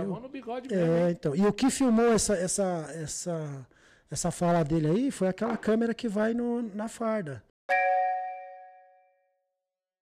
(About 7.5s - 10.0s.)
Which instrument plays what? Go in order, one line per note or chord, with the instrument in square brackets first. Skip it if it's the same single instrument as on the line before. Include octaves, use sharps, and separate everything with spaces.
[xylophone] C#5 F#5 G#6 A#6 D7